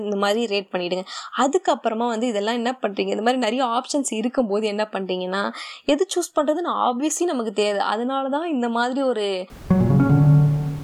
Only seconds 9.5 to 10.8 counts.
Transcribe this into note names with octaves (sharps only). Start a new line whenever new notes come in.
F#3
A#2
C#3
C#4
D3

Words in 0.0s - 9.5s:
இந்த மாதிரி ரேட் பண்ணிவிடுங்க அதுக்கப்புறமா வந்து இதெல்லாம் என்ன பண்ணுறீங்க இந்த மாதிரி நிறைய ஆப்ஷன்ஸ் இருக்கும்போது என்ன பண்ணுறீங்கன்னா எது சூஸ் பண்ணுறதுன்னு ஆப்வியஸ்லி நமக்கு தெரியாது. அதனால தான் இந்த மாதிரி ஒரு